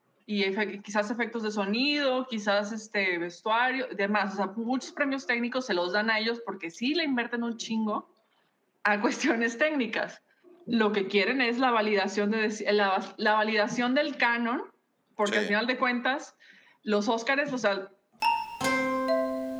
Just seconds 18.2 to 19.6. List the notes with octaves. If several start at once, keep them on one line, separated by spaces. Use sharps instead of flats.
A5 A#5
C4 C5
E5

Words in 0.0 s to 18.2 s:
y efe- quizás efectos de sonido, quizás este vestuario, demás. O sea, muchos premios técnicos se los dan a ellos porque sí le invierten un chingo a cuestiones técnicas. lo que quieren es la validación, de, la, la validación del canon, porque al final de cuentas, los Óscares, o sea,